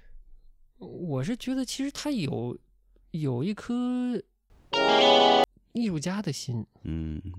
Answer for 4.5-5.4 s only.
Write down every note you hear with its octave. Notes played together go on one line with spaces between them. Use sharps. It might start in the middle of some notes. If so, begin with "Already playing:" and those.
C#3 E3 G#3 C#4 G4 A#4
A#3
B3